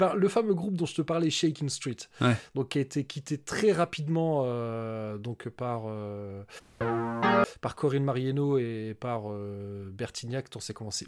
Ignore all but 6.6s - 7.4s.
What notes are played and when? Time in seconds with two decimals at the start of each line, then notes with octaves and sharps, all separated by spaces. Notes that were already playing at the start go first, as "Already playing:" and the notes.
6.81 A#2
7.22 G3 A#3 G#4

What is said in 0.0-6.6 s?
ben le fameux groupe dont je te parlais, Shaking Street, Ouais. donc qui a été quitté très rapidement euh, donc par euh,